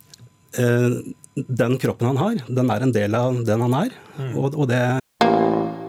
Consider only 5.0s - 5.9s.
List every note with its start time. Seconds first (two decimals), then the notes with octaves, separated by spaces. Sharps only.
5.21 A1 A#3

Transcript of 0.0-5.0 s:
den kroppen han har, den er en del av den han er. Mm. Og, og, det